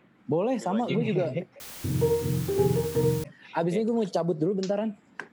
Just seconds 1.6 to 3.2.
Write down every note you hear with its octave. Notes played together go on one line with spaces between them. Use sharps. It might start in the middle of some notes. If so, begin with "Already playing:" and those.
F2 C3 D#3
A#4
F2 C3 D#3
G4
F2 C3 D#3 G#4
A#4
F2 C3 D#3 A#4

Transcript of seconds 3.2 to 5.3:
Abis ini gue mau cabut dulu bentaran.